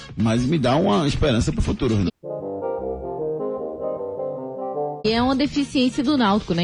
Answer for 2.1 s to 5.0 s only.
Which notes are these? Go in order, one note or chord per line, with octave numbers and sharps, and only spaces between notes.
D3 F3 G#3
G2
F3 C4 G4 A#4
C2
C3 F3
D#3
G#3 C4
D#2
D#3 G3 C4 D#4
G2
D3 G3 C4
C3
G3 C4 G4
D3